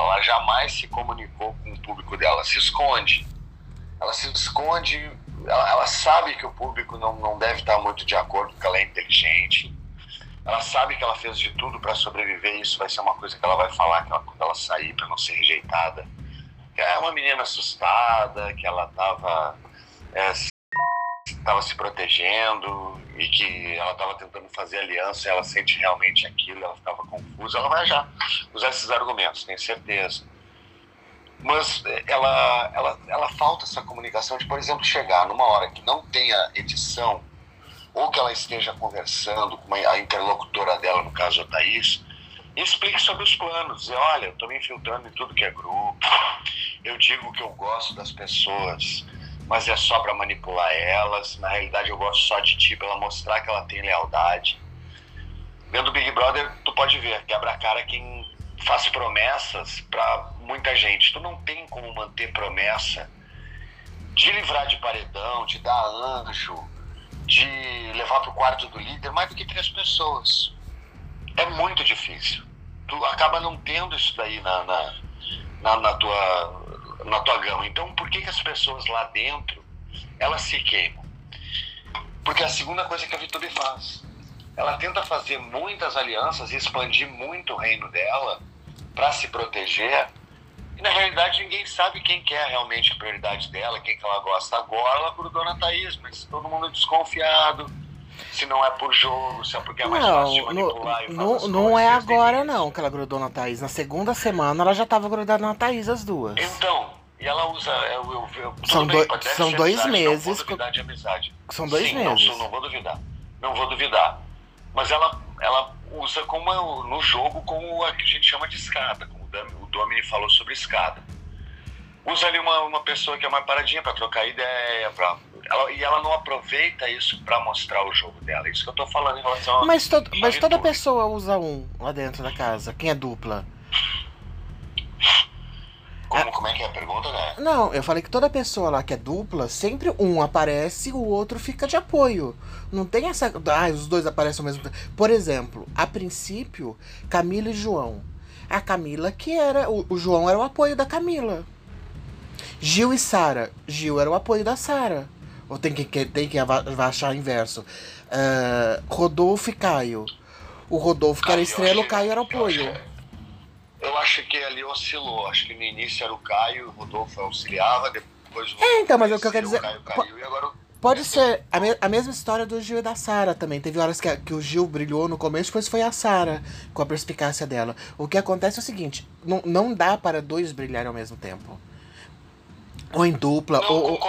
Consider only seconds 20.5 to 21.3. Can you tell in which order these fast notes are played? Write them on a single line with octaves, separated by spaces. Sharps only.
A#6 B5 F5 C6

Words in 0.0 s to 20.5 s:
Ela jamais se comunicou com o público dela, se esconde ela se esconde, ela, ela, sabe que o público não, não deve estar muito de acordo, porque ela é inteligente. Ela sabe que ela fez de tudo para sobreviver, isso vai ser uma coisa que ela vai falar ela, quando ela sair, para não ser rejeitada. É uma menina assustada, que ela estava é,